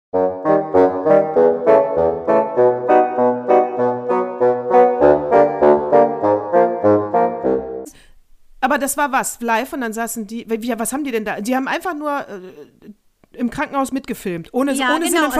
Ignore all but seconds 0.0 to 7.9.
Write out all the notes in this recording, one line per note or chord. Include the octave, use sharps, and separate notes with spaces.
F#2
D#3 G3
F#2
D#3 G3
E2
C#3 E3 A3
E2
C#3 E3 A3
B2
G3 B3 D#4 F#4
B2
G3 B3 D#4 F#4
B2
F#3 B3
B2
F#3 B3
D2
D3 G3 A#3
D2
D3 G3 A#3
G#2
F3 A#3
G#2
F3 A#3
C2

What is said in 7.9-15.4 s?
ist- Aber das war was, live und dann saßen die. Wie, was haben die denn da? Die haben einfach nur äh, im Krankenhaus mitgefilmt, ohne, Ja, ohne Sinn genau, und also-